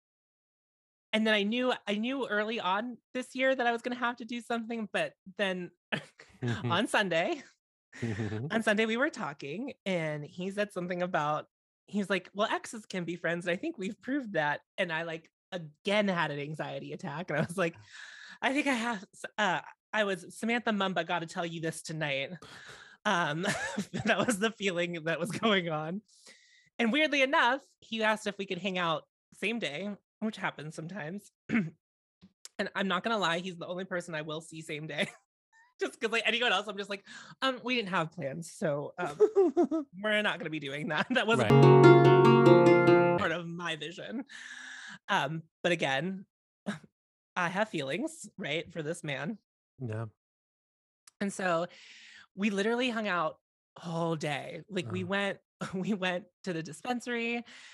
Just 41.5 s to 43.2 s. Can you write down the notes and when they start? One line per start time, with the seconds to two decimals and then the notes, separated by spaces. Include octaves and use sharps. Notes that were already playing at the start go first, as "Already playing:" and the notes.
Already playing: C#3 A#3
41.63 F#3
41.84 F4
42.05 F#3
42.25 A#3
42.46 F3
42.66 F4
42.87 F3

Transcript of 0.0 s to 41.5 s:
and then I knew I knew early on this year that I was gonna have to do something, but then Mhm. on Sunday, Mhm. on Sunday we were talking and he said something about he's like, well, exes can be friends. And I think we've proved that. And I like again had an anxiety attack. And I was like, I think I have uh I was Samantha Mumba got to tell you this tonight. Um that was the feeling that was going on. And weirdly enough, he asked if we could hang out same day, which happens sometimes. and I'm not gonna lie, he's the only person I will see same day. just because like anyone else, I'm just like, um, we didn't have plans. So um we're not gonna be doing that. That wasn't Right.